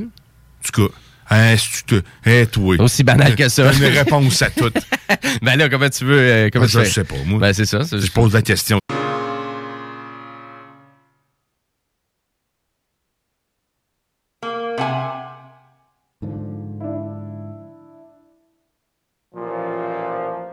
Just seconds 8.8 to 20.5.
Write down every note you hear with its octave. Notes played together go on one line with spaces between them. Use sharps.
A#2 C#3 D4 F4
A#3
C3 F#5 G#5
G#2 D3 F3
D4 E4
A1 A#2 F3